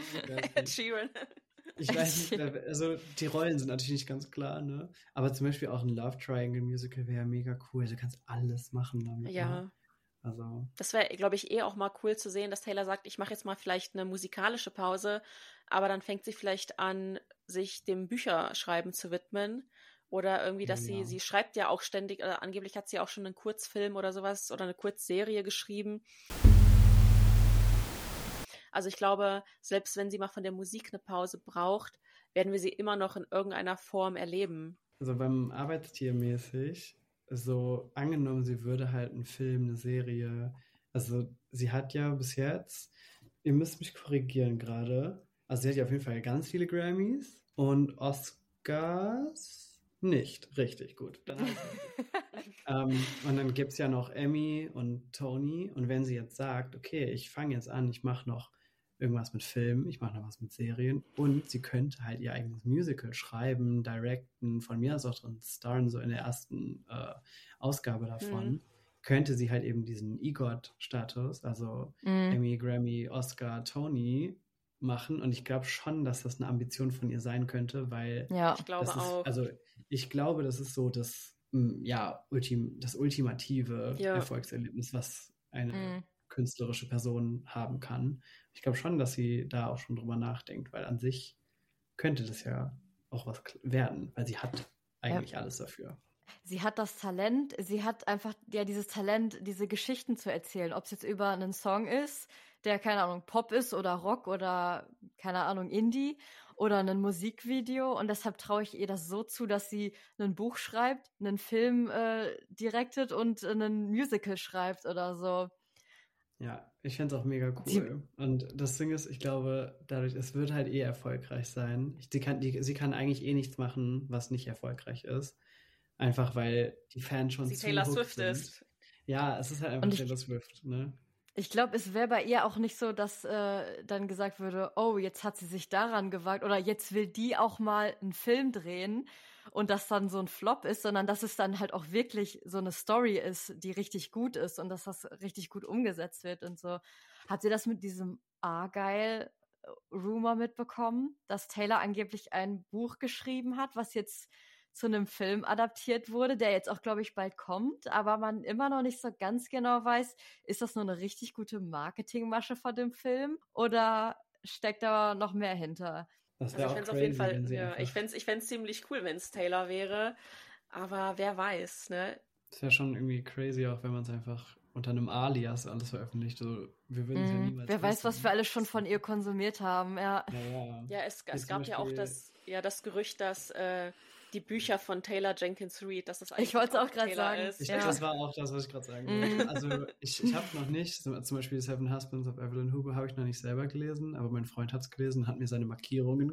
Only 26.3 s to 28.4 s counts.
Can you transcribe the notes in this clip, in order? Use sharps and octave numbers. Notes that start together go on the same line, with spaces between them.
F1 G#2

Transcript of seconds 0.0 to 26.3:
Sheeran. Ich weiß nicht, also die Rollen sind natürlich nicht ganz klar, ne? Aber zum Beispiel auch ein Love Triangle Musical wäre mega cool. Du kannst alles machen damit. Ja. Ne? Also. Das wäre, glaube ich, eh auch mal cool zu sehen, dass Taylor sagt, ich mache jetzt mal vielleicht eine musikalische Pause, aber dann fängt sie vielleicht an, sich dem Bücherschreiben zu widmen oder irgendwie, dass ja. sie, sie schreibt ja auch ständig, oder angeblich hat sie auch schon einen Kurzfilm oder sowas oder eine Kurzserie geschrieben.